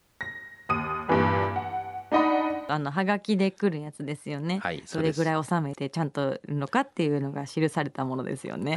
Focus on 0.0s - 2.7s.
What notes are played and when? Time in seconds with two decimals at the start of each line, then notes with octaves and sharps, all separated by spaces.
0.21 A#6
0.69 D#2 D#6 D#7
1.08 G2 A#2 E3 G3
1.56 F#5
2.12 D4 D#4 D5 D#5 F#5 B5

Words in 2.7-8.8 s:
あの、はがきで来るやつですよね。はいそれぐらい納めてちゃんといるのかっていうのが記されたものですよね。